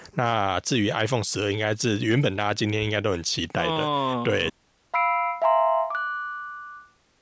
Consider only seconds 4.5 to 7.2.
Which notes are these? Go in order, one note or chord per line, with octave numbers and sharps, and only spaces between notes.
F5 B5 E6 C7 D7
E5 F5 G#5 A#5 C6
D6 F#6